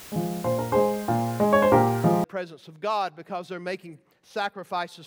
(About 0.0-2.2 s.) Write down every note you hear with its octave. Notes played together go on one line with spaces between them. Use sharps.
F3 G#3
A#2 C5
A#4
G#3 G#4 C5
A#2
G#3
C#5
C5
A#2 G4 A#4
F3 G#3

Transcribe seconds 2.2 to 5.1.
presence of God because they're making sacrifices